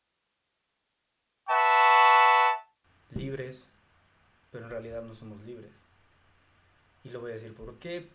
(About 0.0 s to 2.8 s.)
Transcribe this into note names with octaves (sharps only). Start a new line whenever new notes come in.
B4 E5 F#5 A5 C#6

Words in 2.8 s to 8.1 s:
libres, pero en realidad no somos libres. Y lo voy a decir por qué.